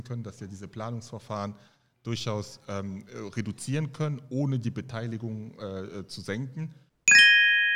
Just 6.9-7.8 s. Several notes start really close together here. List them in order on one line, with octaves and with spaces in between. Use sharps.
D#7 G#6 A#6 G7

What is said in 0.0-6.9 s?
können, dass wir diese Planungsverfahren durchaus ähm, reduzieren können, ohne die Beteiligung äh, zu senken